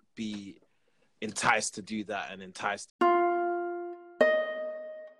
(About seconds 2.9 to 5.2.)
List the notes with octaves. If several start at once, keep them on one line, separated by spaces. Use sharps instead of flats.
F4
D#5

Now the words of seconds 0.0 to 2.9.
be enticed to do that and enticed